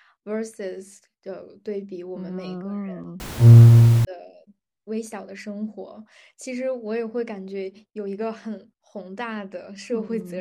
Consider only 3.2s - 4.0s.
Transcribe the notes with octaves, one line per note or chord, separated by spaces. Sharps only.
A#2